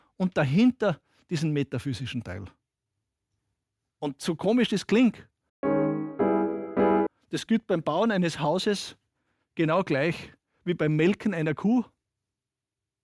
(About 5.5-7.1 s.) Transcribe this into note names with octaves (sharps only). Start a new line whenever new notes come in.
D#3 G#3 C#4
G3 B3 E4 G#4
G3 B3 E4 G#4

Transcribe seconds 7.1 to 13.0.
das gilt beim Bauen eines Hauses genau gleich wie beim Melken einer Kuh